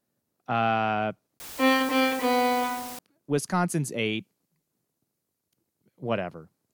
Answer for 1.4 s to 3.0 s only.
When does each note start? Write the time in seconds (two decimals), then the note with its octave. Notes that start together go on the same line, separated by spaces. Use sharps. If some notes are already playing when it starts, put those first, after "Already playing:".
1.59 C4
1.90 C4
2.21 B3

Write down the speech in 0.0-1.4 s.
Uh,